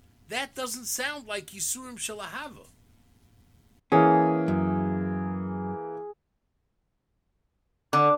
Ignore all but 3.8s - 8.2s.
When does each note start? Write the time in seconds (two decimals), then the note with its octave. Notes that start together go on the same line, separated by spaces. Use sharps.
3.92 E3 A#3 C#4 G#4
4.48 F#2
7.93 D3 D6